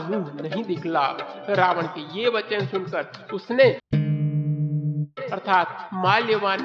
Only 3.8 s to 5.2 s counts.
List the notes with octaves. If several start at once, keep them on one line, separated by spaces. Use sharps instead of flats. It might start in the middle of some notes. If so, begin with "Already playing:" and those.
D3 D#3 G#3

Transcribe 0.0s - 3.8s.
मुँह नहीं दिखला। रावण के ये वचन सुनकर उसने,